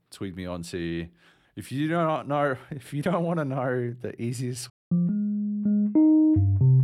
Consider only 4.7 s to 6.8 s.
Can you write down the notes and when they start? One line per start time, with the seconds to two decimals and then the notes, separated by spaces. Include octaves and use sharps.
4.91 F3
5.09 G#3
5.65 G#3
5.95 D#4
6.36 G2
6.61 C3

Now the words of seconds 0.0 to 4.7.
tweeted me on to if you don't know if you don't want to know the easiest